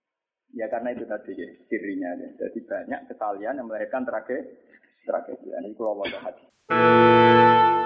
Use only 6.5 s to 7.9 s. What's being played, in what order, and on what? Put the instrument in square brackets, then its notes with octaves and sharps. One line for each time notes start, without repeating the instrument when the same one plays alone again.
[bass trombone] A#2 [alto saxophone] E3 [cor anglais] A4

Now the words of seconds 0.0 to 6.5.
Ya karena itu tadi ya, sirinya. Ya. Jadi banyak kesalahan yang melahirkan tragedi. Tragedi. Ini kalau mau hadis